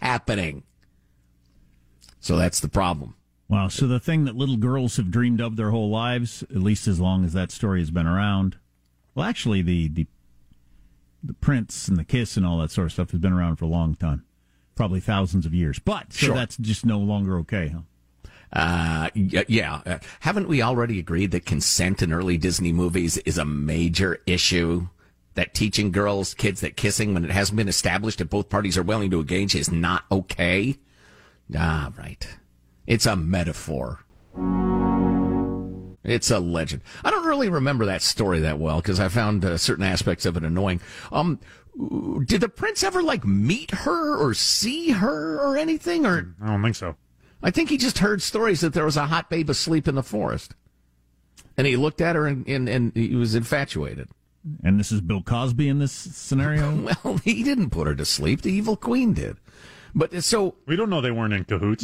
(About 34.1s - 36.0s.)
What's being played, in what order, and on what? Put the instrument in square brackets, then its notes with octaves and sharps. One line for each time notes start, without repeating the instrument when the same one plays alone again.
[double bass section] G1 D3 F#3 A#3 C#4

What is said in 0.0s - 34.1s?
happening. So that's the problem. Wow. So the thing that little girls have dreamed of their whole lives, at least as long as that story has been around. Well, actually, the the the prince and the kiss and all that sort of stuff has been around for a long time, probably thousands of years. But so Sure. that's just no longer okay, huh? Uh, yeah. Uh, haven't we already agreed that consent in early Disney movies is a major issue? That teaching girls, kids that kissing when it hasn't been established that both parties are willing to engage is not okay? Ah, right. It's a metaphor.